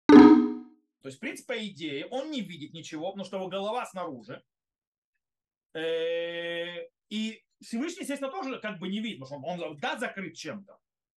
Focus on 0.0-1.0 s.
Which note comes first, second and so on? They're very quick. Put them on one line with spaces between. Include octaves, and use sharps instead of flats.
D4 G#4 B3 D#4